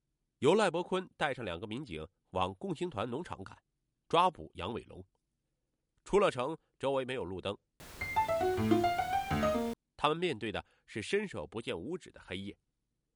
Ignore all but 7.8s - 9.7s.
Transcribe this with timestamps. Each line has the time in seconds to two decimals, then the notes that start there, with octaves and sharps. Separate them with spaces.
8.01 C7
8.16 A5
8.28 E5
8.41 F#4
8.57 A2
8.71 F4
8.84 F5
8.98 F#5
9.13 G5
9.31 D2
9.43 D#5
9.54 A#3